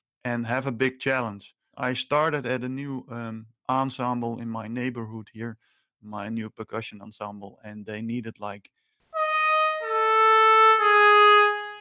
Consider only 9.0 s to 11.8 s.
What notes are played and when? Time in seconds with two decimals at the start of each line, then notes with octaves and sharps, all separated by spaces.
9.15 D#5
9.83 A4
10.81 G#4